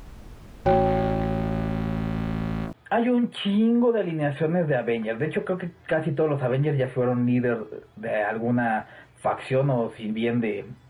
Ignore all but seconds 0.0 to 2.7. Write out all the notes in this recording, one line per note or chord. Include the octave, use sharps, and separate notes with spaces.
A1 F#4 C#5 G5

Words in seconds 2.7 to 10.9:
Hay un chingo de alineaciones de Avengers. De hecho, creo que casi todos los Avengers ya fueron líder de alguna facción o sin bien de,